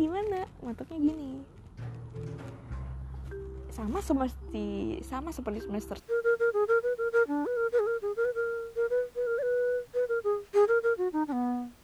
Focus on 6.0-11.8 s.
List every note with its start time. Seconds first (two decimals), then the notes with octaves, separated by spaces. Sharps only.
6.09 A#4
6.24 A#4
6.39 A#4
6.53 G#4
6.68 A#4
6.83 B4
6.98 A#4
7.12 A#4
7.28 D4
7.46 B4
7.57 A#4
7.72 B4
7.79 G#4
7.87 A#4
8.02 G#4
8.16 A#4
8.25 B4
8.35 A#4
8.76 A#4
8.90 B4
9.16 B4
9.27 A#4
9.38 D5
9.43 B4
9.94 B4
10.09 A#4
10.24 G#4
10.54 G#4
10.68 A#4
10.83 A#4
10.98 F#4
11.13 D#4
11.28 D4
11.32 B3